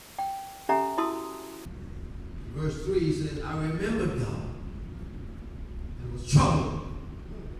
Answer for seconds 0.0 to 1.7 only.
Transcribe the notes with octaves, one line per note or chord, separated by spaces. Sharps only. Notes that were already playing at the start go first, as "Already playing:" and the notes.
G5
C#4 G4 A4 E5 G#5 A#5
E4 F#4 A5 C6 D#6 E6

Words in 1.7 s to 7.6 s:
Verse 3 says, I remember God and was troubled,